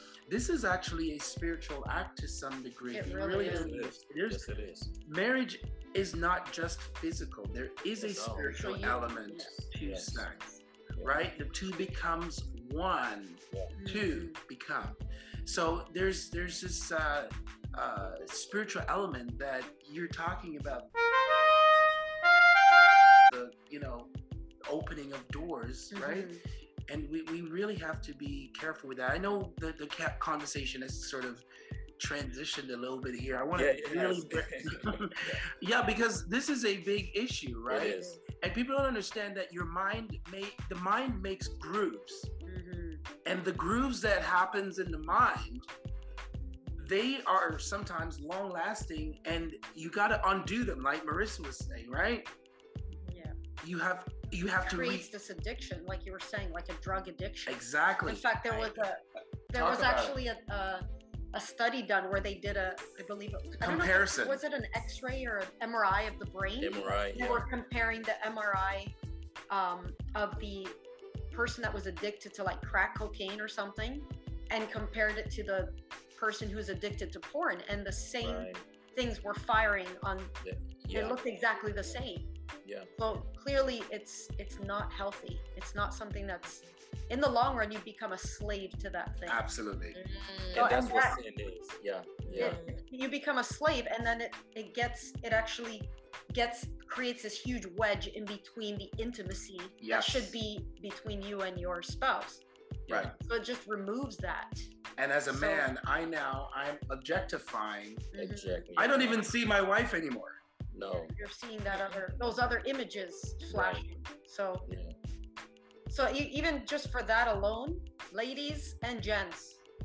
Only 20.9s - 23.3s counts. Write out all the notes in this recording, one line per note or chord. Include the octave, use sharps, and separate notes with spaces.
A#4
C5
D#5
F5
F5
G5
F5
G5